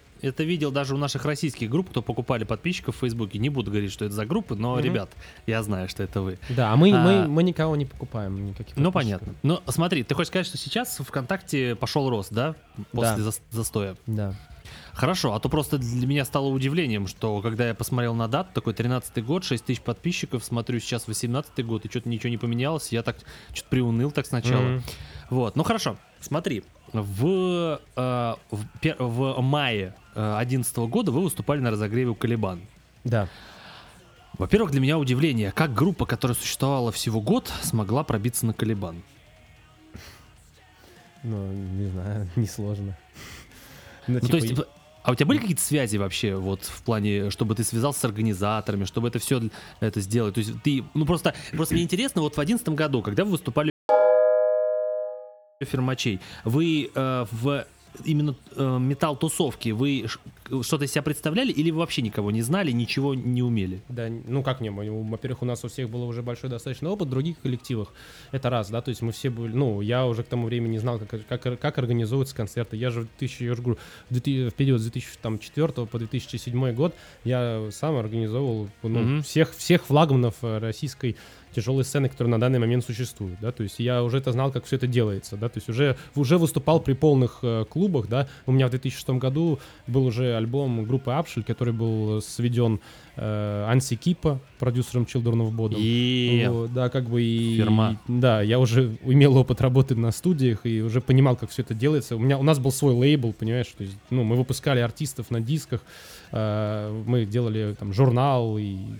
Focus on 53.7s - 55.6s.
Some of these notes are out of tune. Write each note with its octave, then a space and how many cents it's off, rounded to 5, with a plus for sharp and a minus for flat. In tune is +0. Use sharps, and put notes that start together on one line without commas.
B4 +40 D#5 -15 G#5 +0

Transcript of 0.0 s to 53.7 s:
это видел даже у наших российских групп, кто покупали подписчиков в Фейсбуке. Не буду говорить, что это за группы, но, Мгм. ребят, я знаю, что это вы. Да, а мы, А- мы, мы никого не покупаем, никаких Ну, понятно. Но смотри, ты хочешь сказать, что сейчас ВКонтакте пошел рост, да? После Да. зас- застоя. Да. Хорошо, а то просто для меня стало удивлением, что когда я посмотрел на дату, такой 13-й год, 6 тысяч подписчиков, смотрю сейчас 18-й год, и что-то ничего не поменялось, я так что-то приуныл так сначала. Мгм. Вот, ну хорошо, смотри, в, э, в, пер- в мае 2011 года вы выступали на разогреве у Калибан. Да. Во-первых, для меня удивление, как группа, которая существовала всего год, смогла пробиться на Калибан. Ну, не знаю, несложно. Ну, Ну, типа, то есть, а у тебя были какие-то связи вообще, вот в плане, чтобы ты связался с организаторами, чтобы это все это сделать? То есть ты, ну просто, просто мне интересно, вот в одиннадцатом году, когда вы выступали